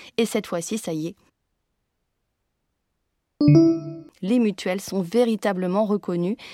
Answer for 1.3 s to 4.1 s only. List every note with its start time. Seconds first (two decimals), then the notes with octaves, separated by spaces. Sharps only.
3.41 D4
3.48 D3
3.55 E4